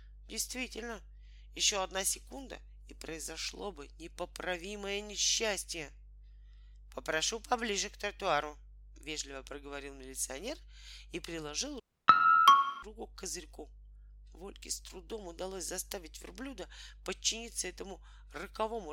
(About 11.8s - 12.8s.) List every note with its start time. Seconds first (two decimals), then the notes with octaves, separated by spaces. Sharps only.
12.09 E6 F6
12.48 C#6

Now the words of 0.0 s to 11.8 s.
Действительно, еще одна секунда, и произошло бы непоправимое несчастье. «Попрошу поближе к тротуару»,— вежливо проговорил милиционер и приложил